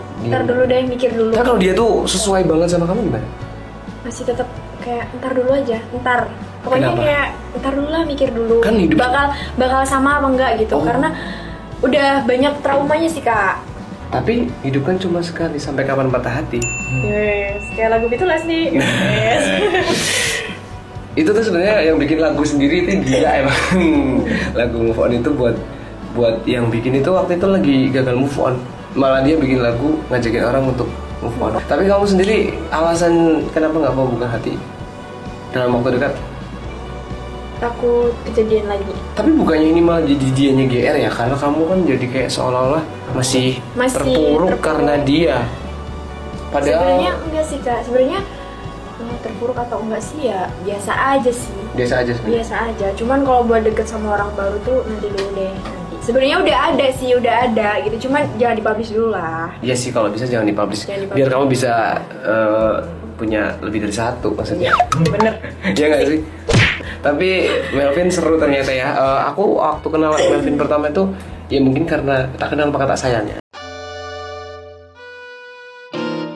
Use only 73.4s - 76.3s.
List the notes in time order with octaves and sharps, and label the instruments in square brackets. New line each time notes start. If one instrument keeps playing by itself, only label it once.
[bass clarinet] F2 [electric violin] D5 F#5
[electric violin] B4
[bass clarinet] E3 [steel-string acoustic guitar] A#3 F4 [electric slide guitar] D#4 C5 D5 [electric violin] A#4 A5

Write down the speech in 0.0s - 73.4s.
Ntar dulu deh mikir dulu. Nah, kalau dia tuh sesuai banget sama kamu gimana? Masih tetap kayak ntar dulu aja, ntar. Pokoknya Kenapa? kayak ntar dulu lah mikir dulu. Kan hidup- bakal bakal sama apa enggak gitu. Oh. Karena udah banyak traumanya sih kak. Tapi hidup kan cuma sekali sampai kapan patah hati. Yes, kayak lagu Beatles nih. Yes. Itu tuh sebenarnya yang bikin lagu sendiri itu gila emang. lagu move on itu buat buat yang bikin itu waktu itu lagi gagal move on. Malah dia bikin lagu ngajakin orang untuk move on. Tapi kamu sendiri alasan kenapa nggak mau buka hati dalam waktu dekat? Takut kejadian lagi. Tapi bukannya ini malah jadi dianya GR ya karena kamu kan jadi kayak seolah-olah masih, Masih terpuruk, terpuruk. karena dia. Padahal Sebenarnya enggak sih kak. Sebenarnya eh, terpuruk atau enggak sih ya biasa aja sih. biasa aja sebenarnya. biasa aja cuman kalau buat deket sama orang baru tuh nanti dulu deh sebenarnya udah ada sih udah ada gitu cuman jangan dipublish dulu lah Iya sih kalau bisa jangan dipublish. Jangan dipublish. Biar kamu bisa eh, punya lebih dari satu maksudnya. bener Iya nggak sih? Tapi Melvin seru ternyata ya. Eh, aku waktu kenal Melvin pertama itu ya mungkin karena tak kenal maka tak sayang ya.